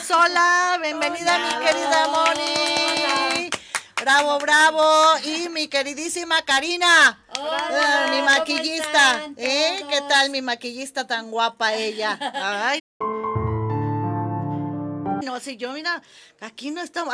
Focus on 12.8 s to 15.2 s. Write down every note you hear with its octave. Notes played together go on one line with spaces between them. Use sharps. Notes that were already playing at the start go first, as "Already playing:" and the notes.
A3 C6
C6
A2
B5
D3 A5
F3
D3
D4
G3 G5